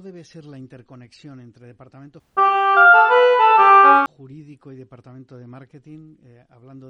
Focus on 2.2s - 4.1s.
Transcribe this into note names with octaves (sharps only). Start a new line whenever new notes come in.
G4
F5
A4
B4
A4
G4
C#4